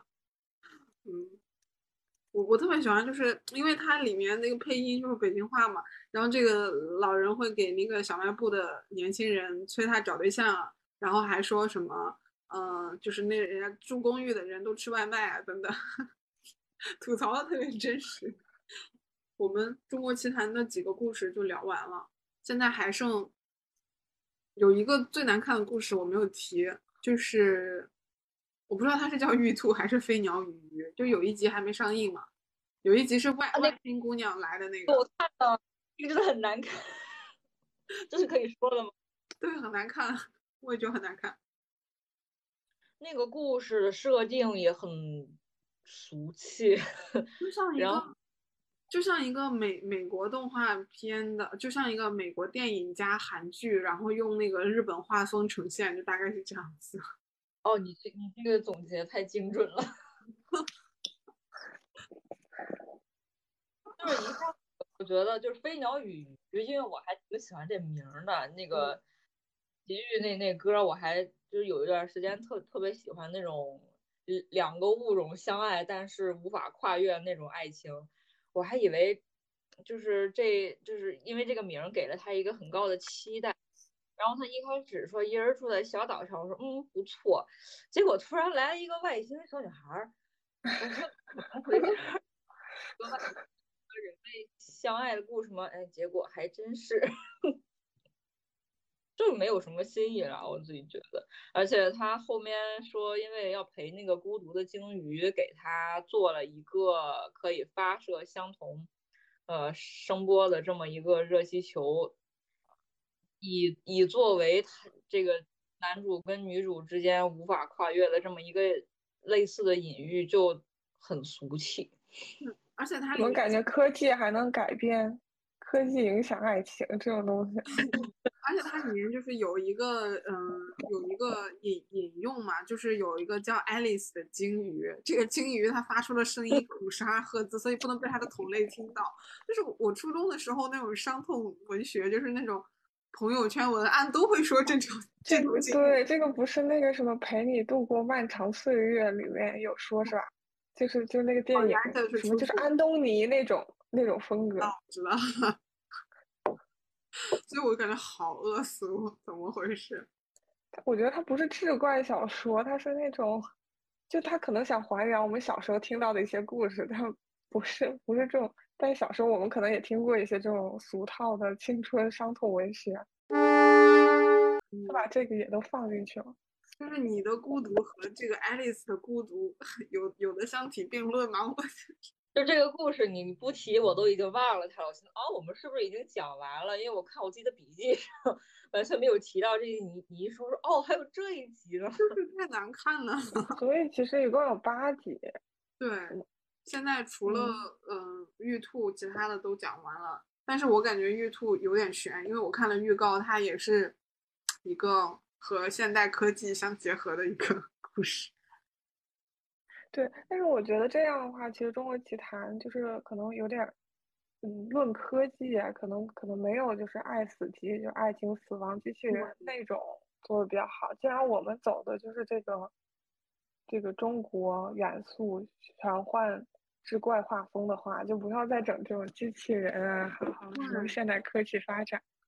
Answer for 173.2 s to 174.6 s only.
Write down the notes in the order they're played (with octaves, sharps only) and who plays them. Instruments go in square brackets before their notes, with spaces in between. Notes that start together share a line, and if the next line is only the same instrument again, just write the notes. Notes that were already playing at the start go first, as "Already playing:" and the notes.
[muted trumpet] D4 [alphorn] G#4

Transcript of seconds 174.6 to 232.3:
他把这个也都放进去了。就是你的孤独和这个爱丽丝的孤独有有的相提并论吗？我就这个故事，你不提我都已经忘了它了。我现在哦，我们是不是已经讲完了？因为我看我自己的笔记上完全没有提到这个。你你一说说哦，还有这一集呢，就是 太难看了。所以其实一共有八集。对，现在除了嗯玉兔，其他的都讲完了。但是我感觉玉兔有点悬，因为我看了预告，它也是一个和现代科技相结合的一个 故事。对，但是我觉得这样的话，其实《中国奇谭》就是可能有点，嗯，论科技啊，可能可能没有就是《爱死机》就《爱情死亡机器人》那种做的比较好。既然我们走的就是这个这个中国元素玄幻之怪画风的话，就不要再整这种机器人啊，什么现代科技发展。